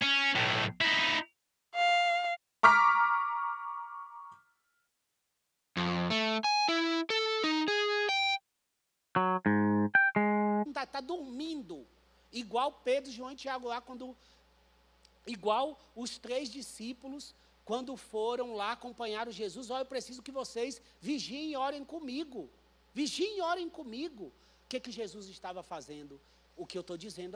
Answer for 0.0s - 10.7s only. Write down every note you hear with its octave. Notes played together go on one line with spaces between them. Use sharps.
C#4
B1 A2
D#4 E4
F5
A#5 C#6 D6 F6 B6
F2
A3
G#5
E4
A4
D#4
G#4
G5
F#3
G#2
G5
G#3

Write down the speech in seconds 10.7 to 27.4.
não está tá dormindo. Igual Pedro, João e Tiago lá, quando. Igual os três discípulos quando foram lá acompanhar o Jesus, olha, eu preciso que vocês vigiem e orem comigo. Vigiem e orem comigo. O que, que Jesus estava fazendo? O que eu estou dizendo